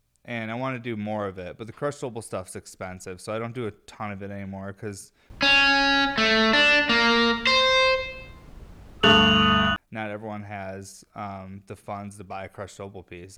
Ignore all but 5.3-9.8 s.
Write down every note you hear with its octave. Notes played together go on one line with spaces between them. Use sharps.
C#4
A3
D4
A#3
C5
D2 G2 A3 D#6 F#6 F7 F#7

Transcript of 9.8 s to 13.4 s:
not everyone has um, the funds to buy a crushed opal piece.